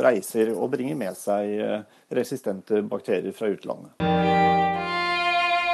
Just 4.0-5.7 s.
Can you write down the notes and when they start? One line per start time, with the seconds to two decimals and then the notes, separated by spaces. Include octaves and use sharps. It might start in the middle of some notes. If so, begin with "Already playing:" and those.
Already playing: F2 D#3 G3
4.19 G4
4.76 F4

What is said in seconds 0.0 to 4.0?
og reiser og bringer med seg eh, resistente bakterier fra utlandet.